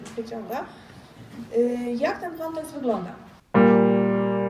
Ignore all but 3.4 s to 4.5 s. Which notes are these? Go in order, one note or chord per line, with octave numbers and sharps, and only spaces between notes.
A#2 G3 A#3